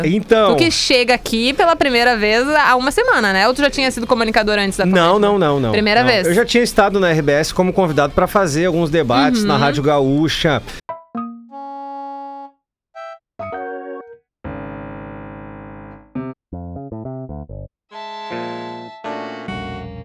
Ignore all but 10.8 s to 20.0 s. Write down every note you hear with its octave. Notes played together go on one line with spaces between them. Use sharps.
E5 B5
A#3 D#6
C#4
E5 G5
G2 E5 D#6 C#7
C#4 F#4 A#4 C#5 F#5 G6
G#1 C#3
C3
F2
C#3
A2
C3
D2
G1
G#3 E5 A5
A#2 F3
A#2 A3 C#4 D4 F#4
E1 A#1 G3 A#3 C#4 F#4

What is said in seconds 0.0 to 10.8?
Então. Tu que chega aqui pela primeira vez há uma semana, né? Ou tu já tinha sido comunicador antes da Não, Atlântida? não, não, não. Primeira Não. vez. Eu já tinha estado na RBS como convidado para fazer alguns debates Uhum. na Rádio Gaúcha,